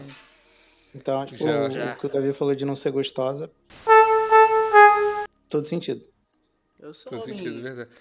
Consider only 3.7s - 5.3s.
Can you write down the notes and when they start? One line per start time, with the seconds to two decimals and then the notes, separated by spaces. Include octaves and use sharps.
3.88 A4
4.32 A4
4.73 G#4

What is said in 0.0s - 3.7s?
essa. Então, tipo, Já. o, Já. que o Davi falou de não ser gostosa,